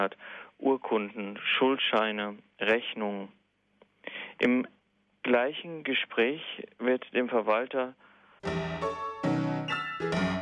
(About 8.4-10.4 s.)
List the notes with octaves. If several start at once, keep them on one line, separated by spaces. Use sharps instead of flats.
A#1 E2 G3
A4 C#5 C#6
B2 D#3 F#3 C#4
E6 F6 A6 B6 E7 F7
E3 G#4
A#1 F#2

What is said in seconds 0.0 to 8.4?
hat. Urkunden, Schuldscheine, Rechnungen. Im gleichen Gespräch wird dem Verwalter